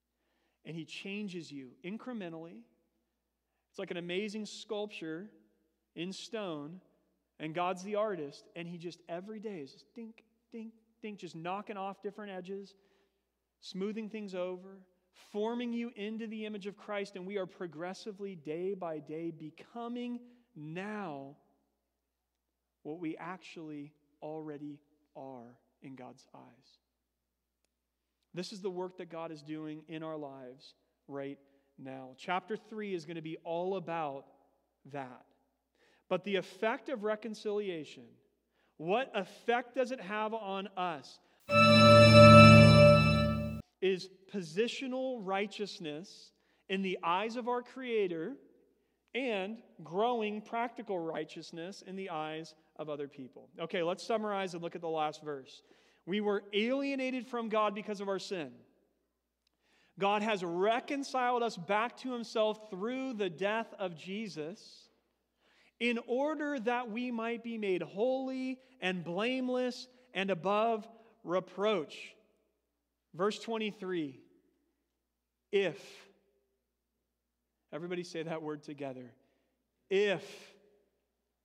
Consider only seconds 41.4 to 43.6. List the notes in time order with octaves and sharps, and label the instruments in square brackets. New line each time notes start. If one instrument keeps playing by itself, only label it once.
[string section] D#2 A2 D5 E6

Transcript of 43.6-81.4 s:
is positional righteousness in the eyes of our Creator and growing practical righteousness in the eyes of other people. Okay, let's summarize and look at the last verse. We were alienated from God because of our sin. God has reconciled us back to himself through the death of Jesus in order that we might be made holy and blameless and above reproach. Verse 23 If, everybody say that word together. If,